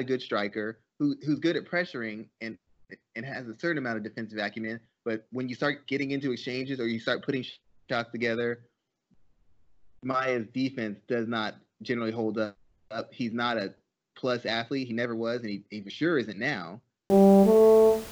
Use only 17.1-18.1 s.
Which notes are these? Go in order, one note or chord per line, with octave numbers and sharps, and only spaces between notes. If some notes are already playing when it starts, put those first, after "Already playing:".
Already playing: G3
A3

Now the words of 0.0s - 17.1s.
good striker, who, who's good at pressuring and and has a certain amount of defensive acumen. But when you start getting into exchanges or you start putting shots together, Maia's defense does not generally hold up. He's not a plus athlete. He never was, and he, he for sure isn't now.